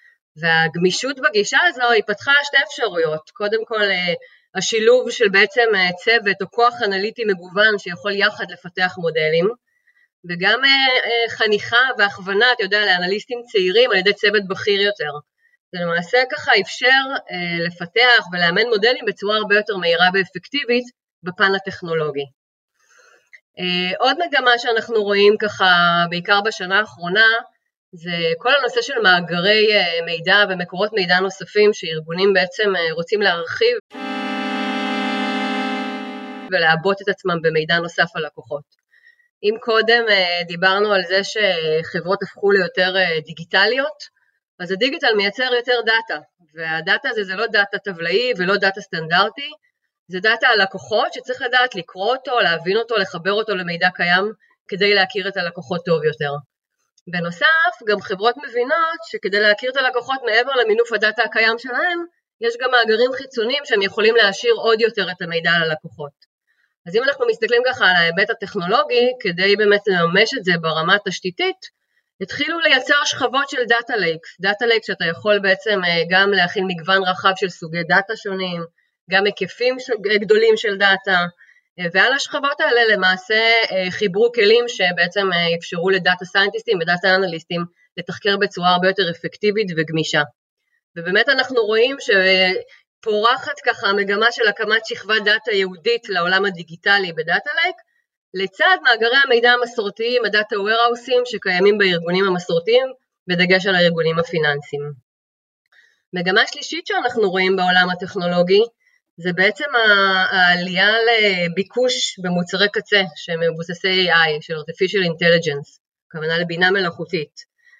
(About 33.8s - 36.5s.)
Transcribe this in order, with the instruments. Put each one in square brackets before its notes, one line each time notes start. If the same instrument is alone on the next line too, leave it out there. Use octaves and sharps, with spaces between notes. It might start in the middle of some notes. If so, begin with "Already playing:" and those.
[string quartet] G#3 B3 C4 D4 G#4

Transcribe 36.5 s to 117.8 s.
ולעבות את עצמם במידע נוסף על לקוחות. אם קודם אה, דיברנו על זה שחברות הפכו ליותר דיגיטליות, אז הדיגיטל מייצר יותר דאטה, והדאטה הזה זה לא דאטה טבלאי ולא דאטה סטנדרטי, זה דאטה על לקוחות שצריך לדעת לקרוא אותו, להבין אותו, לחבר אותו למידע קיים כדי להכיר את הלקוחות טוב יותר. בנוסף, גם חברות מבינות שכדי להכיר את הלקוחות מעבר למינוף הדאטה הקיים שלהם, יש גם מאגרים חיצוניים שהם יכולים להעשיר עוד יותר את המידע על הלקוחות. אז אם אנחנו מסתכלים ככה על ההיבט הטכנולוגי, כדי באמת לממש את זה ברמה התשתיתית, התחילו לייצר שכבות של data lakes, data lake שאתה יכול בעצם אה, גם להכיל מגוון רחב של סוגי דאטה שונים, גם היקפים גדולים של דאטה, ועל השכבות האלה למעשה אה, חיברו כלים שבעצם אה, אפשרו לדאטה סיינטיסטים ודאטה אנליסטים לתחקר בצורה הרבה יותר אפקטיבית וגמישה. ובאמת אנחנו רואים שפורחת ככה המגמה של הקמת שכבת דאטה ייעודית לעולם הדיגיטלי ב data lake, לצד מאגרי המידע המסורתיים, הדאטה ווירהאוסים שקיימים בארגונים המסורתיים, בדגש על הארגונים הפיננסיים. מגמה שלישית שאנחנו רואים בעולם הטכנולוגי זה בעצם העלייה לביקוש במוצרי קצה שהם מבוססי AI, של artificial intelligence, הכוונה לבינה מלאכותית.